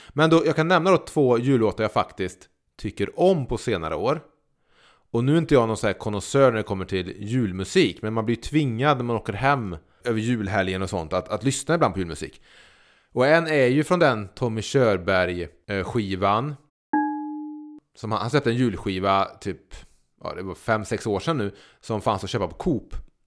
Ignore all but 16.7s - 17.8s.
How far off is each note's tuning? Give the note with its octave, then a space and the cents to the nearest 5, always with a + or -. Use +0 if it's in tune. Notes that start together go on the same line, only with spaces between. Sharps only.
D4 +45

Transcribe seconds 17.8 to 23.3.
Som han, han släppte en julskiva typ, ja det var 5-6 år sedan nu, som fanns att köpa på Coop.